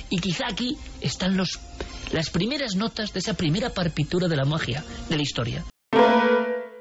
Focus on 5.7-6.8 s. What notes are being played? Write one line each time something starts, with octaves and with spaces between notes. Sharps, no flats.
A3 A#3 B4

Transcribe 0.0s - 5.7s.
Y quizá aquí están los, las primeras notas de esa primera partitura de la magia de la historia.